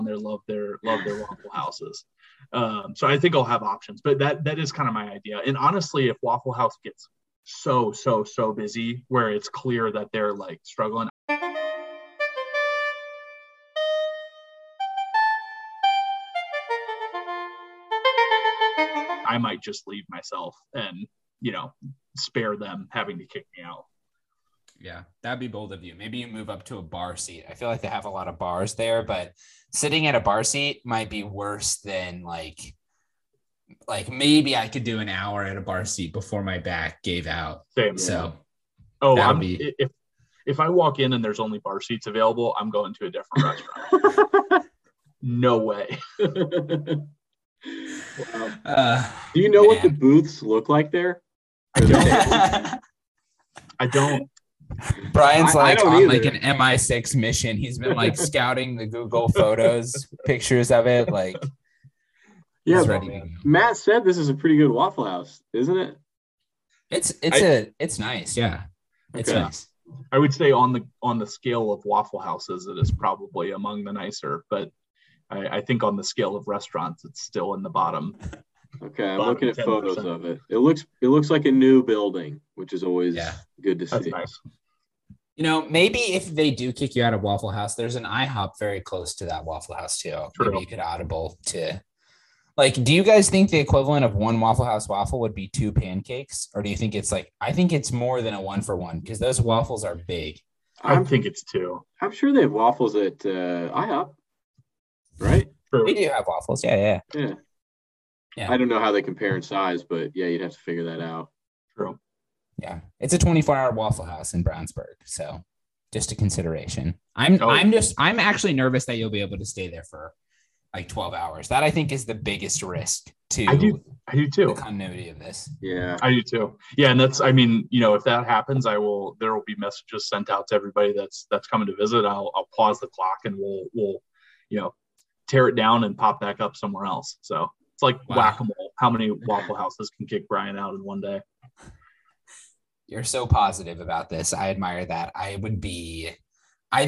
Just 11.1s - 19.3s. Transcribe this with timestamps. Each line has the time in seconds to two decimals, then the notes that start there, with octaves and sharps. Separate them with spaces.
11.29 D4
11.42 F4
11.54 D#5
12.20 D5
12.36 C5
12.54 D5
13.76 D#5
14.80 G5
14.97 G5
15.14 A5
15.83 G5
16.35 F5
16.53 D5
16.70 A#4
16.88 A4
17.00 A4
17.14 F4
17.27 F4
17.91 A4
18.04 C5
18.18 A#4
18.31 A4
18.44 A4
18.61 A4
18.78 D#4
18.95 D4
19.09 F4